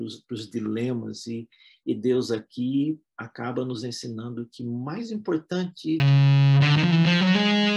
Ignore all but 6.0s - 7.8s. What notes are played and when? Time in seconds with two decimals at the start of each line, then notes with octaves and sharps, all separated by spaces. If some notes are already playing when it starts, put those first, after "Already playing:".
Already playing: C#3
6.61 D3
6.76 D#3
6.84 F3
6.91 E3
7.06 F3
7.21 F#3
7.35 G#3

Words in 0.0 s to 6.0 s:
os, para os dilemas, e, e Deus aqui acaba nos ensinando que mais importante